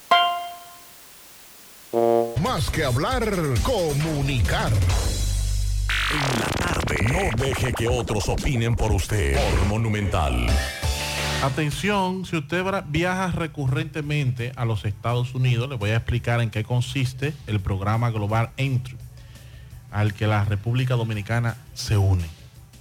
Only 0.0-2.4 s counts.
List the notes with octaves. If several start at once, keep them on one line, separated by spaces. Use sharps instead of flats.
F5 C6
A#2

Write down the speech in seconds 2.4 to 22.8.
Más que hablar, comunicar. En la tarde. No deje que otros opinen por usted. Por Monumental. Atención, si usted viaja recurrentemente a los Estados Unidos, le voy a explicar en qué consiste el programa Global Entry, al que la República Dominicana se une.